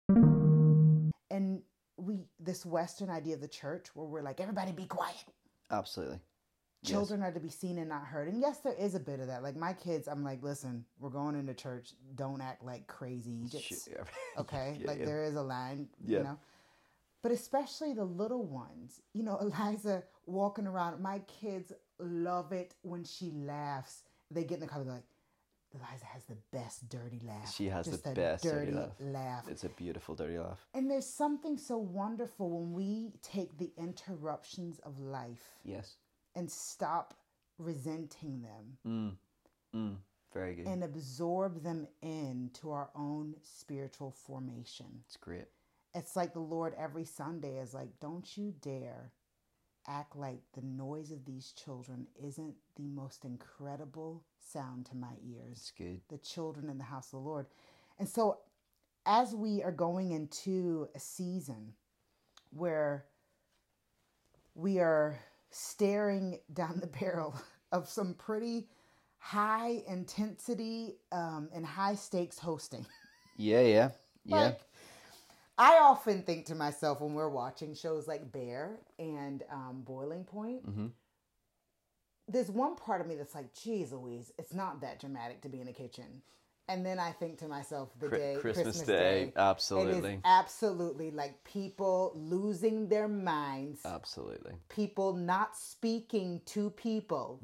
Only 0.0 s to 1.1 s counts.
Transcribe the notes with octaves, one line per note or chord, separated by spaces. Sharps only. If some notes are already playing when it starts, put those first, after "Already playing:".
G3
A#3
D#3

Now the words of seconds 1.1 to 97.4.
And we, this Western idea of the church where we're like, everybody be quiet. Absolutely. Children yes. are to be seen and not heard. And yes, there is a bit of that. Like my kids, I'm like, listen, we're going into church. Don't act like crazy. Just, okay. yeah, like yeah. there is a line, you know but especially the little ones. You know, Eliza walking around. My kids love it when she laughs. They get in the car, they're like, Eliza has the best dirty laugh. She has Just the best dirty, dirty laugh. laugh. It's a beautiful dirty laugh. And there's something so wonderful when we take the interruptions of life. Yes. And stop resenting them. Mm. Mm. Very good. And absorb them into our own spiritual formation. It's great it's like the Lord every Sunday is like, don't you dare act like the noise of these children isn't the most incredible sound to my ears. It's good. The children in the house of the Lord. And so, as we are going into a season where we are staring down the barrel of some pretty high intensity um, and high stakes hosting. Yeah, yeah, yeah. like, I often think to myself when we're watching shows like Bear and um, Boiling Point, mm-hmm. there's one part of me that's like, geez, Louise, it's not that dramatic to be in the kitchen. And then I think to myself, the day Christmas, Christmas Day, Day, absolutely, absolutely like people losing their minds, absolutely, people not speaking to people.